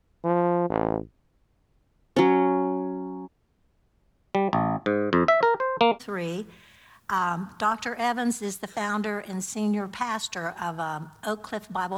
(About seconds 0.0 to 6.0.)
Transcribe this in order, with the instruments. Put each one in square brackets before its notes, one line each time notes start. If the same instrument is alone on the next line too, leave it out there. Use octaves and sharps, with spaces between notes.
[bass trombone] F3
A1
[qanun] F#3 C#4
[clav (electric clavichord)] G3
A1
G#2
F2
E5
A#4
C5
A#3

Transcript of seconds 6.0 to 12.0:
three. Um, Dr. Evans is the founder and senior pastor of um, Oak Cliff Bible